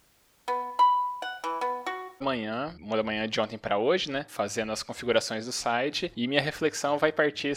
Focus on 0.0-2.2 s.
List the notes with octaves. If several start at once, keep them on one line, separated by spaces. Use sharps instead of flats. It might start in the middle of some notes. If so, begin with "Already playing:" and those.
B3
B5
F#5
E3
B3
F#4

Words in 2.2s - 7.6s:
manhã, uma da manhã de ontem para hoje, né, fazendo as configurações do site, e minha reflexão vai partir